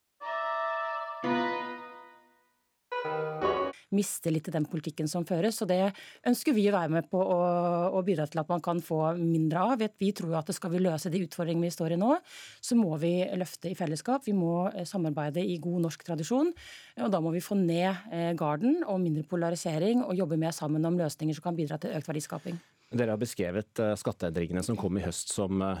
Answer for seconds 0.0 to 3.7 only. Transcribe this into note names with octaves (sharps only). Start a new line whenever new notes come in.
D5 E5 A#5
B3 F4 B4 D#5 A#5
B4
D#3
C#4 F#4 B4 C#5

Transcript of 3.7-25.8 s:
mistillit til den politikken som føres. Og det ønsker vi å være med på å, å bidra til at man kan få mindre av. Vi tror at skal vi løse de utfordringene vi står i nå, så må vi løfte dette i fellesskap. Vi må eh, samarbeide i god norsk tradisjon. og Da må vi få ned eh, garden og mindre polarisering og jobbe mer sammen om løsninger som kan bidra til økt verdiskaping. Dere har beskrevet eh, skatteendringene som kom i høst som